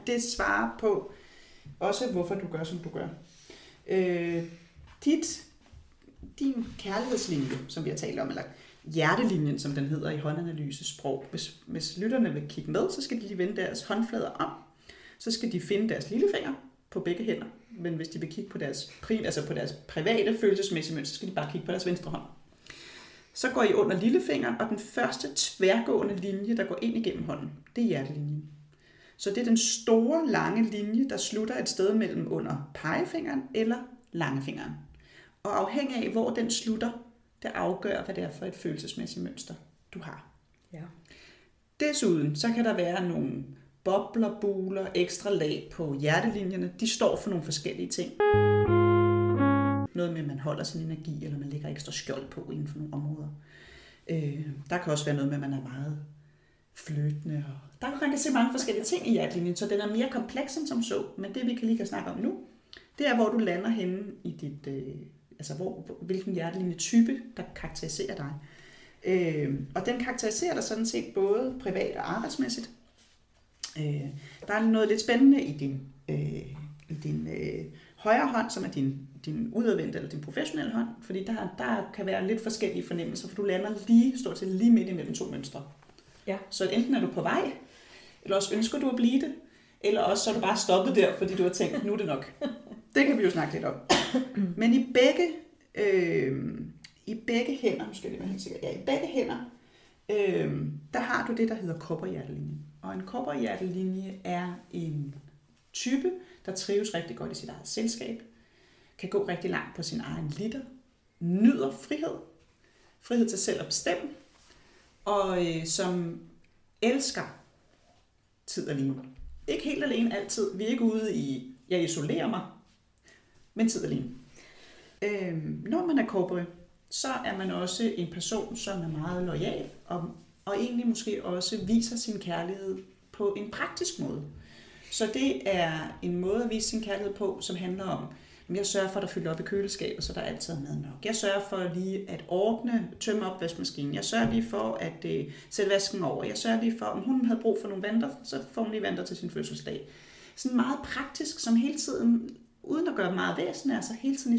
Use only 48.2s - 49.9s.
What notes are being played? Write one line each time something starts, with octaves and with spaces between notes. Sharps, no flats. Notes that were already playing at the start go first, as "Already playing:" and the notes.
Already playing: G#4
G#2
G#2 F4
C#4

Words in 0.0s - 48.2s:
det svarer på også, hvorfor du gør, som du gør. Øh, dit din kærlighedslinje, som vi har talt om, eller hjertelinjen, som den hedder i håndanalysesprog. Hvis, hvis lytterne vil kigge med, så skal de lige vende deres håndflader om. Så skal de finde deres lillefinger på begge hænder. Men hvis de vil kigge på deres, prim, altså på deres private følelsesmæssige mønster, så skal de bare kigge på deres venstre hånd. Så går I under lillefingeren, og den første tværgående linje, der går ind igennem hånden, det er hjertelinjen. Så det er den store, lange linje, der slutter et sted mellem under pegefingeren eller langefingeren. Og afhængig af, hvor den slutter, det afgør, hvad det er for et følelsesmæssigt mønster, du har. Ja. Desuden, så kan der være nogle bobler, buler, ekstra lag på hjertelinjerne. De står for nogle forskellige ting.